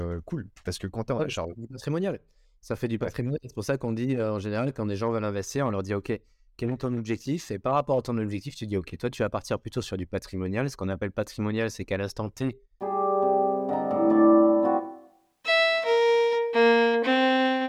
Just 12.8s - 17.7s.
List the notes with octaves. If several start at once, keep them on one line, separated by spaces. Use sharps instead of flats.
G3 G4 G#4
C3
D3 D#5 A#5
A2
D4 E4 D5 C#6
C4 F4 F#4 B4
E5
A#4
A#3
C4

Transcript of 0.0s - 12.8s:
cool. Parce que quand tu es en achat. patrimonial. Ça fait du patrimoine. C'est pour ça qu'on dit en général, quand des gens veulent investir, on leur dit OK, quel est ton objectif? Et par rapport à ton objectif, tu dis OK, toi, tu vas partir plutôt sur du patrimonial. Ce qu'on appelle patrimonial, c'est qu'à l'instant T,